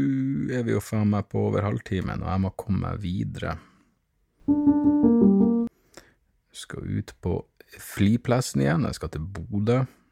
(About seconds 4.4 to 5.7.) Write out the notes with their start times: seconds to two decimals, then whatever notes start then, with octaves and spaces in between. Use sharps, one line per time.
4.48 D4
4.67 D4
4.84 D4
5.03 A#3
5.21 G3
5.40 A#3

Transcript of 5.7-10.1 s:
Jeg skal ut på flyplassen igjen, jeg skal til Bodø.